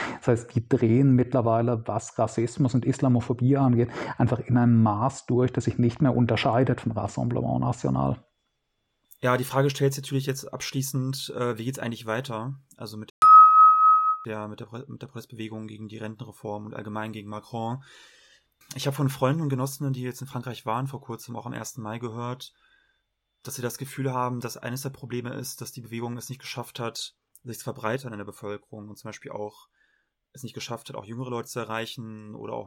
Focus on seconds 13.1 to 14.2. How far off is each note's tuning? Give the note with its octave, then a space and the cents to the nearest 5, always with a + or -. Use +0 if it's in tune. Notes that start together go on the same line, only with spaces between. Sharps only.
D#6 +40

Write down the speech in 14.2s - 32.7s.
der, mit der, mit der Pressbewegung gegen die Rentenreform und allgemein gegen Macron. Ich habe von Freunden und Genossinnen, die jetzt in Frankreich waren, vor kurzem auch am 1. Mai gehört, dass sie das Gefühl haben, dass eines der Probleme ist, dass die Bewegung es nicht geschafft hat, sich zu verbreitern in der Bevölkerung und zum Beispiel auch es nicht geschafft hat, auch jüngere Leute zu erreichen oder auch